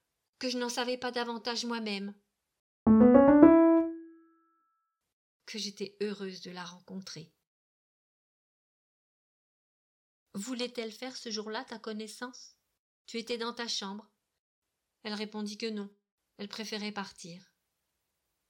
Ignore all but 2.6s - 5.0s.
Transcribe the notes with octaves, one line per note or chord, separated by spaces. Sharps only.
A3
B3
C#4
D4
E4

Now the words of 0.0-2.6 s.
que je n'en savais pas davantage moi-même,